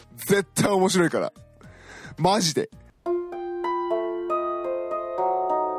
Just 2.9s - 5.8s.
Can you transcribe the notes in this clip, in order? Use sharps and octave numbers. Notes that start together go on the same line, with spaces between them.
F4
G5
B5
A3
D#5
C5
D#5
F#3
D#4